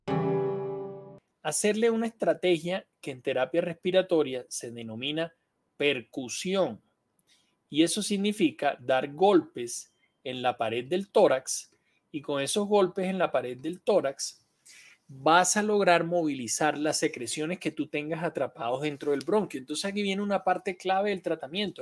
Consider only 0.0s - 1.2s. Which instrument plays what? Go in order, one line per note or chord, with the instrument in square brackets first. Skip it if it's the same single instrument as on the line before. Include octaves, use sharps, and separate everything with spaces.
[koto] C#3 E3 [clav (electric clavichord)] G3